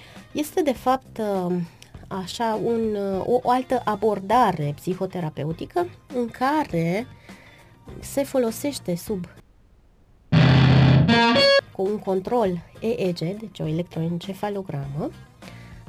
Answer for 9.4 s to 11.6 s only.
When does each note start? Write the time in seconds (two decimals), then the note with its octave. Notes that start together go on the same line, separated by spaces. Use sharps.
10.33 E2 C3
11.08 A#3 A#4
11.36 C#5